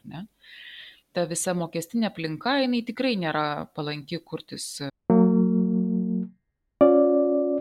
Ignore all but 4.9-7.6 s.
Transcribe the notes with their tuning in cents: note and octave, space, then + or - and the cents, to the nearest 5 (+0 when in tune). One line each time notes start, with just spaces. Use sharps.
F#3 +0 A#3 -35
C#4 +0 F4 +35 D5 +0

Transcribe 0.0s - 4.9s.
ar ne? Ta visa mokestinė aplinka, jinai tikrai nėra palanki kurtis